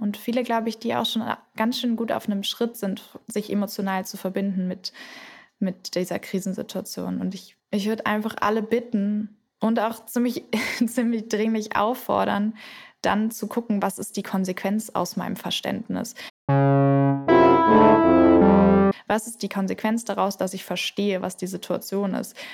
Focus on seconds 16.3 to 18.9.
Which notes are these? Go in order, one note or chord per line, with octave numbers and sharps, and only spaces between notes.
C#3
F#2 C3 E4 F4
G#2 D3 A3
F2
G3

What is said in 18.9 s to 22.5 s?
Was ist die Konsequenz daraus, dass ich verstehe, was die Situation ist?